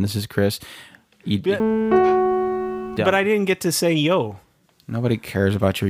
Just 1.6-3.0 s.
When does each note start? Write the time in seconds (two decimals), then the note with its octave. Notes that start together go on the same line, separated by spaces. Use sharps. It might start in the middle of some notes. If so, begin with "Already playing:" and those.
Already playing: A3
1.91 F#4